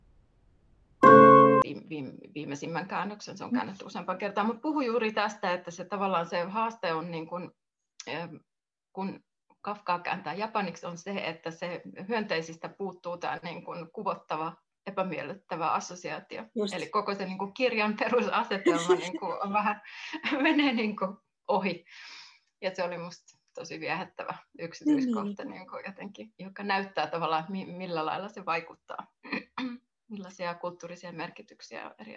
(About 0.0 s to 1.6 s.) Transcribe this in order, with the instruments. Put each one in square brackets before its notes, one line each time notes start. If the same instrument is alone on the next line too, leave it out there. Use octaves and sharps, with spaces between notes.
[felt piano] C#3 A3 F#6 [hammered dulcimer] C5 [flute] C#6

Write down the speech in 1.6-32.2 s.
viime, viime, viimeisimmän käännöksen, se on käännetty useampaan kertaan, mutta puhu juuri tästä, että se tavallaan se haaste on, niin kun, kun Kafkaa kääntää japaniksi, on se, että se hyönteisistä puuttuu tämä niin kuvottava epämiellyttävä assosiaatio. Just. Eli koko se niin kuin kirjan perusasetelma niin kuin on vähän menee niin kuin ohi. Ja se oli musta tosi viehättävä yksityiskohta, niin. Niin kuin jotenkin, joka näyttää tavallaan, millä lailla se vaikuttaa, millaisia kulttuurisia merkityksiä eri